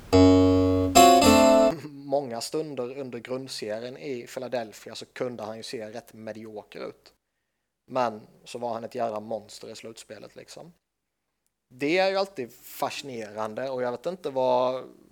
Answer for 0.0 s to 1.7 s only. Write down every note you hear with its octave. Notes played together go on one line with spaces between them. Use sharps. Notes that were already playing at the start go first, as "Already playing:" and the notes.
F#2
C4 F4 F#4 C#5
A3 C4 D4